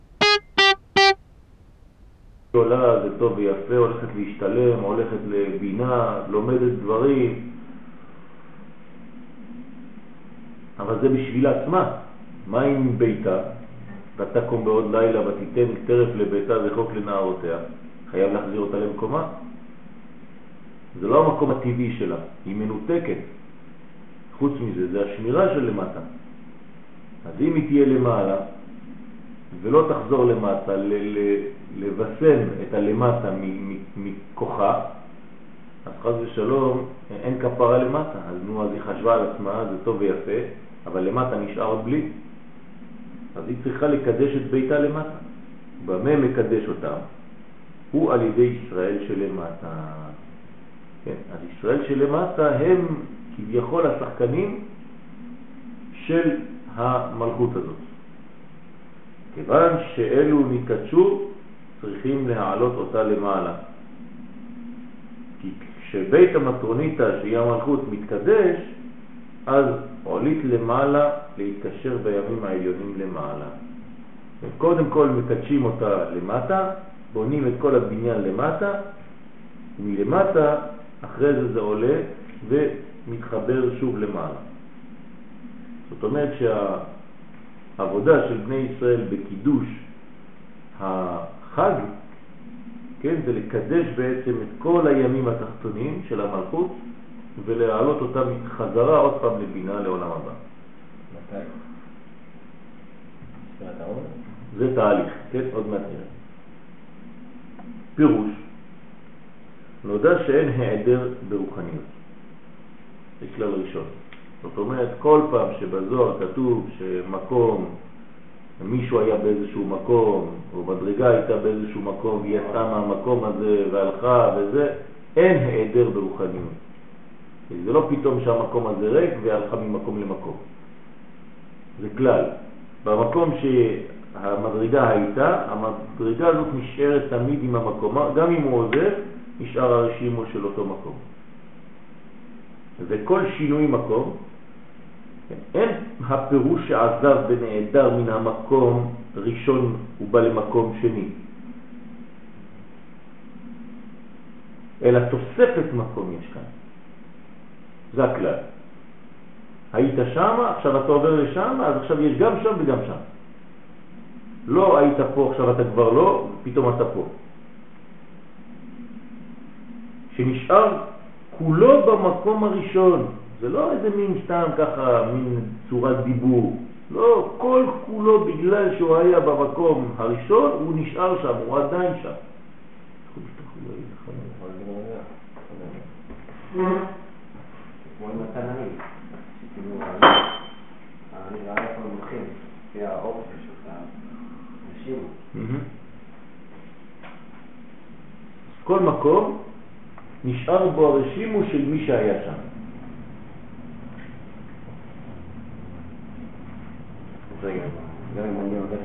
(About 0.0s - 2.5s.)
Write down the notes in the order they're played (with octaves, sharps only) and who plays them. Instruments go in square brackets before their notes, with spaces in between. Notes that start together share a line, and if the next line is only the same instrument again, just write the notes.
[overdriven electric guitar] G#4
G4
G4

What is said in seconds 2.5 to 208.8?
עולה, זה טוב ויפה, הולכת להשתלם, הולכת לבינה, לומדת דברים, אבל זה בשביל עצמה. מה עם ביתה? ותקום בעוד לילה ותיתן טרף לביתה וחוק לנערותיה. חייב להחזיר אותה למקומה. זה לא המקום הטבעי שלה, היא מנותקת. חוץ מזה, זה השמירה של למטה. אז אם היא תהיה למעלה ולא תחזור למטה, לבסן את הלמטה מכוחה, אז חז ושלום אין כפרה למטה. אז נו, אז היא חשבה על עצמה, זה טוב ויפה, אבל למטה נשאר בלי. אז היא צריכה לקדש את ביתה למטה. במה מקדש אותה? הוא על ידי ישראל שלמטה. כן, אז ישראל שלמטה הם כביכול השחקנים של המלכות הזאת. כיוון שאלו נקדשו, צריכים להעלות אותה למעלה. כי כשבית המטרוניתא, שהיא המלכות, מתקדש, אז עולית למעלה להתקשר בימים העליונים למעלה. קודם כל מקדשים אותה למטה, בונים את כל הבניין למטה, ומלמטה, אחרי זה זה עולה ומתחבר שוב למעלה. זאת אומרת שהעבודה של בני ישראל בקידוש החג, כן, זה לקדש בעצם את כל הימים התחתונים של המלכות ולהעלות אותם חזרה עוד פעם לבינה לעולם הבא. מתי? זה תהליך, כן, עוד מעט נראה. פירוש, נודע שאין העדר ברוחניות. זה כלל ראשון. זאת אומרת, כל פעם שבזוהר כתוב שמקום, מישהו היה באיזשהו מקום, או מדרגה הייתה באיזשהו מקום, והיא יצאה מהמקום הזה והלכה וזה, אין העדר ברוחניות. זה לא פתאום שהמקום הזה ריק והלכה ממקום למקום. זה כלל. במקום שהמדרגה הייתה, המדרגה הזאת נשארת תמיד עם המקום, גם אם הוא עוזר, נשאר הרשימו של אותו מקום. וכל שינוי מקום, אין הפירוש שעזב ונעדר מן המקום ראשון ובא למקום שני, אלא תוספת מקום יש כאן. זה הכלל. היית שם, עכשיו אתה עובר לשם, אז עכשיו יש גם שם וגם שם. לא היית פה, עכשיו אתה כבר לא, פתאום אתה פה. שנשאר כולו במקום הראשון. זה לא איזה מין סתם ככה, מין צורת דיבור. לא, כל כולו בגלל שהוא היה במקום הראשון, הוא נשאר שם, הוא עדיין שם. כמו עם התנאים, שכאילו, אני רואה איפה הם הולכים, לפי האופי של האנשים. כל מקום נשאר בו הרשימו של מי שהיה שם. גם אם אני הולך